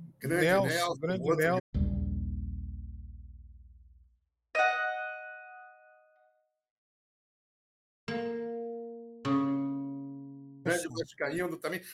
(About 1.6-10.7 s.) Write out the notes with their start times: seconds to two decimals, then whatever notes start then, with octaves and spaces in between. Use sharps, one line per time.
1.74 A#1 D#2 C#3 G3
4.55 D#5 F#5
8.08 A#3
9.25 C#3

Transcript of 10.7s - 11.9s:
grande vascaíno também.